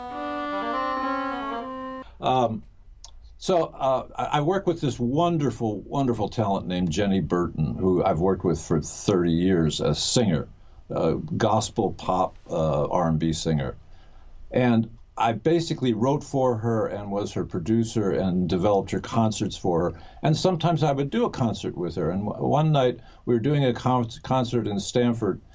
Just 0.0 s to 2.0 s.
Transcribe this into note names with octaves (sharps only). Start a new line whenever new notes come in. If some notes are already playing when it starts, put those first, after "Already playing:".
Already playing: B3
D4
G3
A#3
C4
C#4
B3
A3
A#3
C4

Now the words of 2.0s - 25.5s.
Um, so uh, I work with this wonderful, wonderful talent named Jenny Burton, who I've worked with for 30 years as singer, uh, gospel pop uh, R&B singer, and I basically wrote for her and was her producer and developed her concerts for her. And sometimes I would do a concert with her. And one night we were doing a con- concert in Stanford.